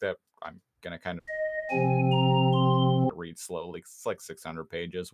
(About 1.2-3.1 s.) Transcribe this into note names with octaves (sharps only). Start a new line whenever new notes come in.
D#5
C3 F3 C4 G#5
A#5
C6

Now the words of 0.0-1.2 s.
that I'm gonna kind